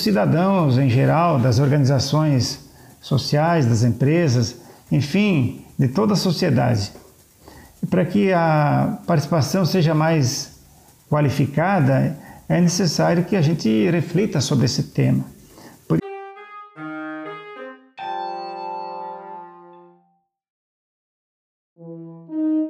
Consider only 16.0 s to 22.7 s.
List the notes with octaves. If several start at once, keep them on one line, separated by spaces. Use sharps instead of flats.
G4
G#4
D#3
G#4
C4
F3 G3 G5 A5
E3
D#4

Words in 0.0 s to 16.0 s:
cidadãos em geral, das organizações sociais, das empresas, enfim, de toda a sociedade. Para que a participação seja mais qualificada, é necessário que a gente reflita sobre esse tema. Por